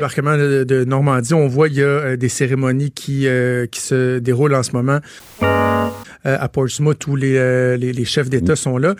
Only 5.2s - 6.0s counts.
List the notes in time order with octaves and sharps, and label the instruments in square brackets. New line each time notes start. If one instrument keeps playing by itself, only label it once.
[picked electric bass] G2 C#4 [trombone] G#3 [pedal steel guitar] A#3 D5 A#5 [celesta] B4 F6